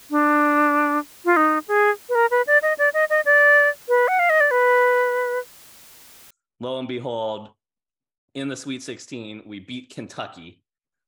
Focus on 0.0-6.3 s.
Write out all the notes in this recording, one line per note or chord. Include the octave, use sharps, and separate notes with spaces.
D4
F4
D#4
G#4
B4
A#4
B4
D5
D#5
D5
D#5
D#5
D5
B4
F#5
F5
D#5
D5
B4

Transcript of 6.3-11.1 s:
Lo and behold, in the Sweet 16, we beat Kentucky.